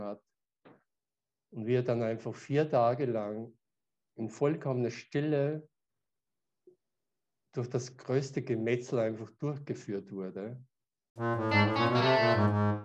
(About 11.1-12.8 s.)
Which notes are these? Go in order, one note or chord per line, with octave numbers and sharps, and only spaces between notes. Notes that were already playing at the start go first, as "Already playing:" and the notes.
A#2
A2
G#2 D4
A2
A#2 C#4
B2
A#3
C3 A3
A#2
G#2
G#2